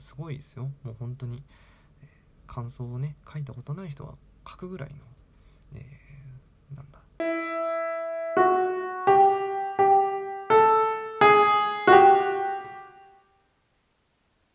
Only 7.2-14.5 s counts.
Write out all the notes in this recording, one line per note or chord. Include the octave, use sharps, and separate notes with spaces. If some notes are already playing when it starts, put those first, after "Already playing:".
Already playing: E4
F#4
G4
G4
A4
G#4
F#4
G4